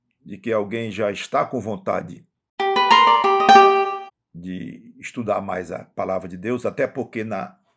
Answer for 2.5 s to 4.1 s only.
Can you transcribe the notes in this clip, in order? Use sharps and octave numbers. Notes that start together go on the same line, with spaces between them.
G4
B4
A#4 A#5 C6
D5
G4
D#5
G5
G4